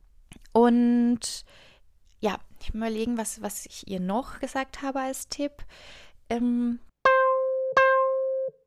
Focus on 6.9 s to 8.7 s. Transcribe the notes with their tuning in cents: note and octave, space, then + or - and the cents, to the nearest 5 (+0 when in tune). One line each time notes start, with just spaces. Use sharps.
C5 +5
C5 +20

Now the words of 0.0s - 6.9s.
Und ja, ich mal überlegen, was, was ich ihr noch gesagt habe als Tipp. Ähm,